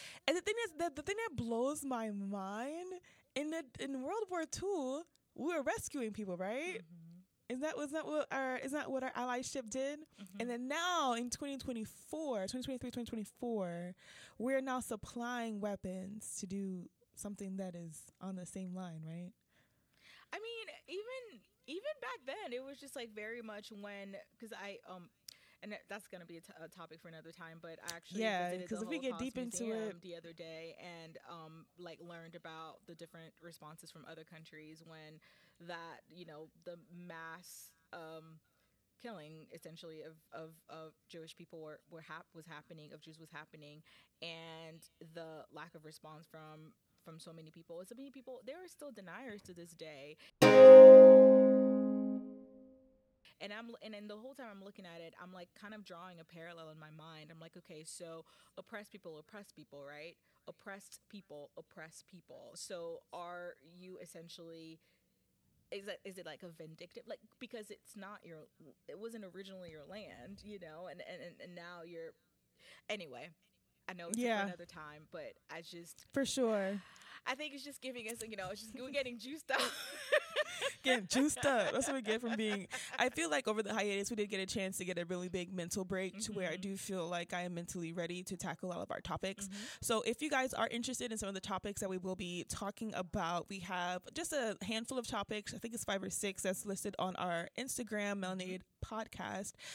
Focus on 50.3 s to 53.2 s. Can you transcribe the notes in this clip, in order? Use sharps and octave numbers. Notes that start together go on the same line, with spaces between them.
G#3 C4 D#4